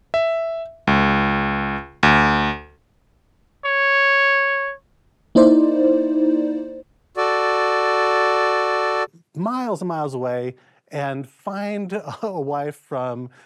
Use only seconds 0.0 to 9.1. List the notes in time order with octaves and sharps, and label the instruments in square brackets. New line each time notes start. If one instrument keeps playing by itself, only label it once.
[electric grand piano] E5
C#2
D2
[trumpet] C#5
[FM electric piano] A#3 D#4 E4 C5 D5
[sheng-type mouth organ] F#4 A4 D5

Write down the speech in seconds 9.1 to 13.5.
miles and miles away and find a wife from